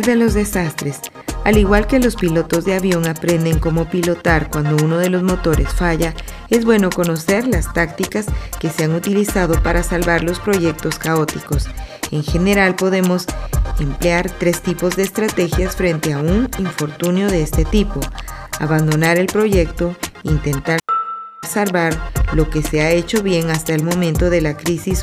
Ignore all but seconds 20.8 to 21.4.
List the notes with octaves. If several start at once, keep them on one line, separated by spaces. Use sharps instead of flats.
E6